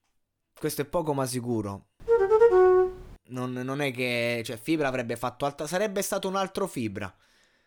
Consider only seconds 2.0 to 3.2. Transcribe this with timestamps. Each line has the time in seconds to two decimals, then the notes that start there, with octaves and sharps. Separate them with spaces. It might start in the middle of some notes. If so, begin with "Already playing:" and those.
2.08 A#4
2.19 G4
2.29 A4
2.40 A#4
2.50 F#4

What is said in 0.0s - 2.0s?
Questo è poco ma sicuro.